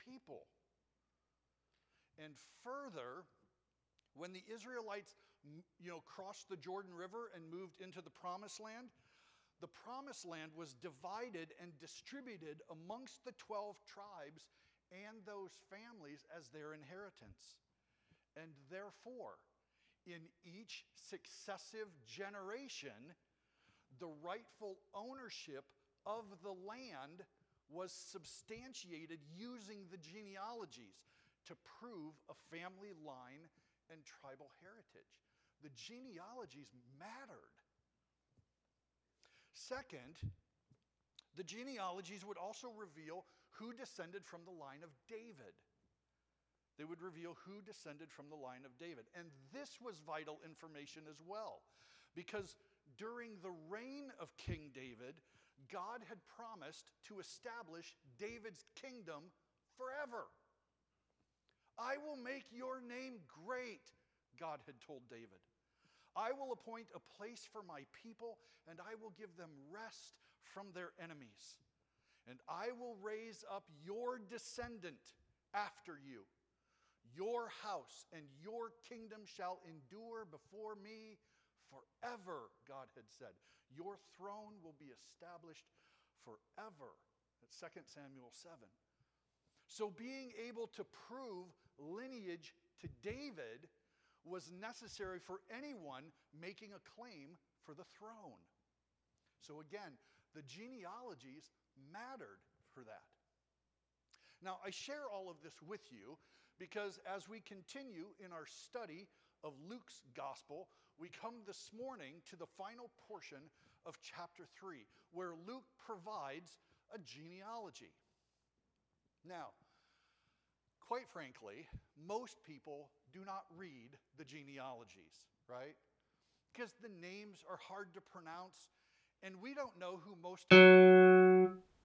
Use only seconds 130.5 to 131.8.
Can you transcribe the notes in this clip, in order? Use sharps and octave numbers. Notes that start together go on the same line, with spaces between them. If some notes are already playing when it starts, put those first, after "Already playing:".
F#3